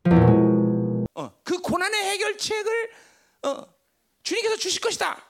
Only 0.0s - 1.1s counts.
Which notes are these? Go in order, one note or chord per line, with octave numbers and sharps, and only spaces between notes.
F3
E2
A#2
B2
G#3